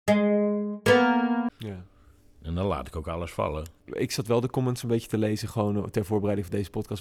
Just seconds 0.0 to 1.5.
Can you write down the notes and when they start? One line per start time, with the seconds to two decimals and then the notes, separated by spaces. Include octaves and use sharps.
0.08 G#3
0.86 A#3 B3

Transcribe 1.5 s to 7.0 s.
Ja. En dan laat ik ook alles vallen. Ik zat wel de comments een beetje te lezen, gewoon ter voorbereiding van deze podcast,